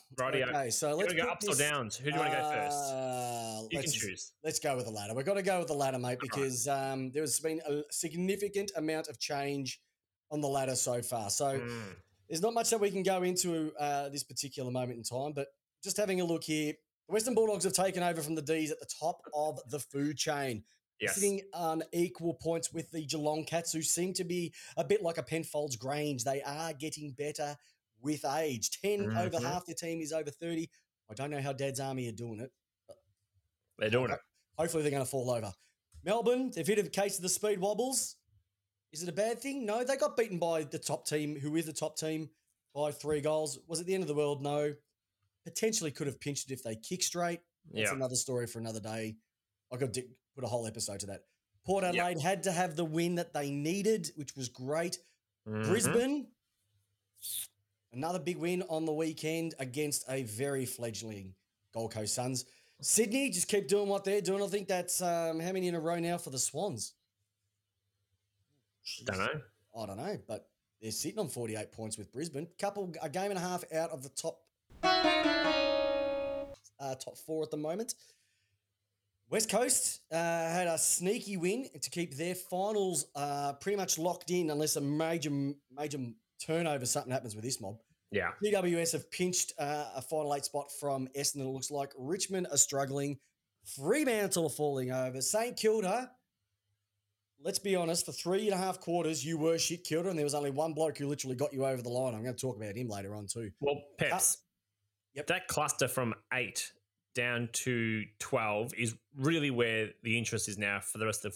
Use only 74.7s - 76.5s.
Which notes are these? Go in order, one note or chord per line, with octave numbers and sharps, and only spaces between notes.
E4 F#4
D#4 F4
D4 E4
C#4 D#4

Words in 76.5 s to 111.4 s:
uh, top four at the moment. West Coast uh, had a sneaky win to keep their finals uh, pretty much locked in, unless a major major turnover something happens with this mob. Yeah. GWS have pinched uh, a final eight spot from Essendon. It looks like Richmond are struggling. Fremantle are falling over. St Kilda, let's be honest, for three and a half quarters, you were shit Kilda, and there was only one bloke who literally got you over the line. I'm going to talk about him later on too. Well, Peps. Yep. That cluster from eight down to twelve is really where the interest is now for the rest of the